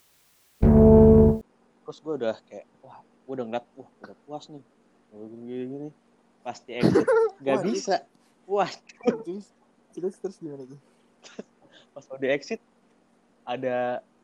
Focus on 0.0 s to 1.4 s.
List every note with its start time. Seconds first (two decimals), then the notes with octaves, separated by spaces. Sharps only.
0.63 F#1 D2 A3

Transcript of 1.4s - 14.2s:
terus gue udah kayak wah gue udah ngeliat wah udah puas nih Udah gini gini pasti exit gak bisa wah terus terus terus gimana tuh? pas mau di exit ada